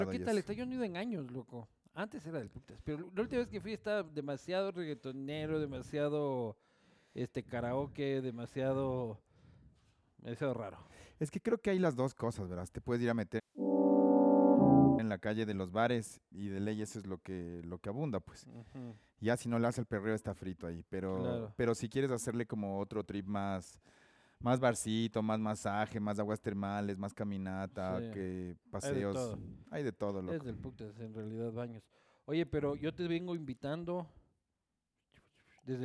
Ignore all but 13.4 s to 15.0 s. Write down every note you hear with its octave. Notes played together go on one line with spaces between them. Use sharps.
G3 B3 C#4 D4
E2 C#3 G3